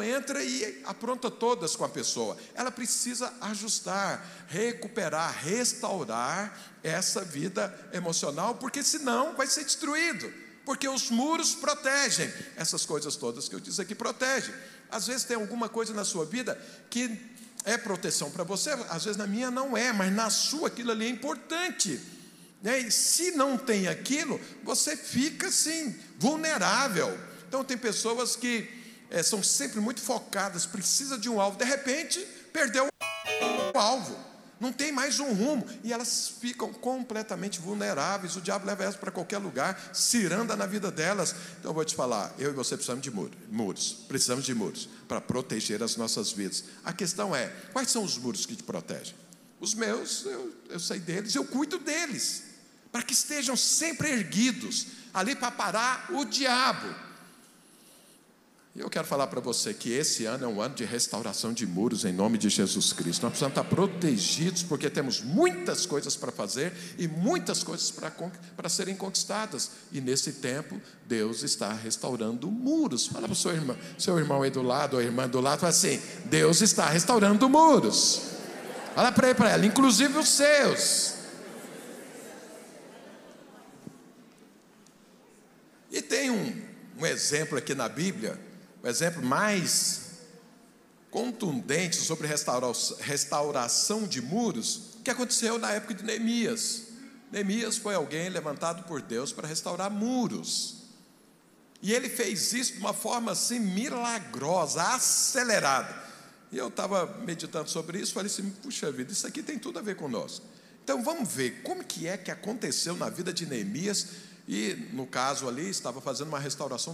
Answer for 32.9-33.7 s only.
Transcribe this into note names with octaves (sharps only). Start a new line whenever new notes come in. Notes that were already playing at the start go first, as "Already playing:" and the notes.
E5 G#5 B5 C#6
A4 D#5 F#5 G#5 A#5
A3 B3 D#4 F4 G4 G#4
G3 F#4 C5